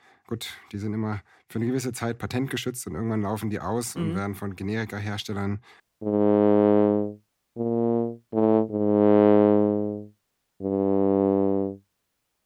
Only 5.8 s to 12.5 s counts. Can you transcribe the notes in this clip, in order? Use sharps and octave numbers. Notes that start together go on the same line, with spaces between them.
G#2
A#2
A2
G#2
G2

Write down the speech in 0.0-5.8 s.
gut, die sind immer für eine gewisse Zeit patentgeschützt und irgendwann laufen die aus mhm. und werden von Generika-Herstellern